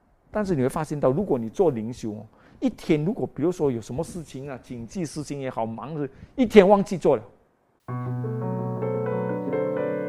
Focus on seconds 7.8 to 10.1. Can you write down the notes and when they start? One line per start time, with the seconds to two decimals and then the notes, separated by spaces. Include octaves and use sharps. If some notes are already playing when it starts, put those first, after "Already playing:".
7.88 B2
8.06 B2
8.24 A3
8.41 F#3
8.59 B2
8.77 B2
8.82 A4 C5
8.94 A3
9.06 B4
9.12 F#3
9.29 D4 B4
9.47 D3
9.53 A4 C5
9.64 A3
9.77 B4 D5
9.82 F#3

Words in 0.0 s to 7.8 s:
但是你会发现到，如果你做灵修，一天如果比如说有什么事情啊，紧急事情也好，忙的一天忘记做了，